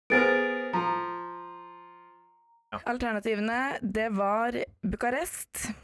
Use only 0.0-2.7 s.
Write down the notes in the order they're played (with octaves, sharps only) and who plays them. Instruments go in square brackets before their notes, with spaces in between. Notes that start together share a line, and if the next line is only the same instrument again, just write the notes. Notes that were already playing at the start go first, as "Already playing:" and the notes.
[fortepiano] B3 G#4 A#4 [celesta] C5 A6 D7
[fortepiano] F3 [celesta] A#5